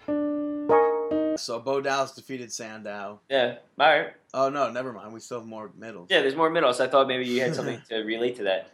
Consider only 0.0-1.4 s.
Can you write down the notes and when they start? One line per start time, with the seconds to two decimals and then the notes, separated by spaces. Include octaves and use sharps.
0.08 D4
0.69 A#4 D#5 G#5 C#6
1.11 D#4